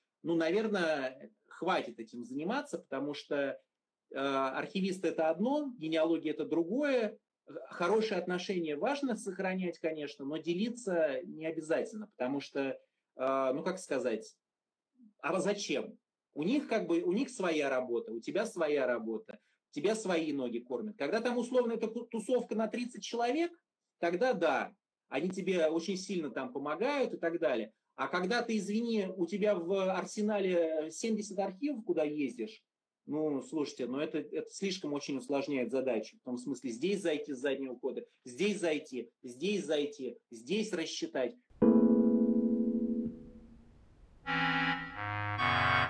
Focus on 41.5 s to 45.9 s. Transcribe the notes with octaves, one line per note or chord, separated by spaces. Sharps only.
A3 A#3 C4 E4 G#4 B4
E3 C4 C#4
G#2
F#2 A#2 C#3 B3 C#6 G6